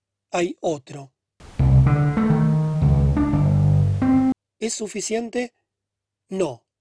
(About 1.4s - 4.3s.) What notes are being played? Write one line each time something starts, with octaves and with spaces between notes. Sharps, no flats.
C2
D3
A3
D#3
C#2
D4
G1
C4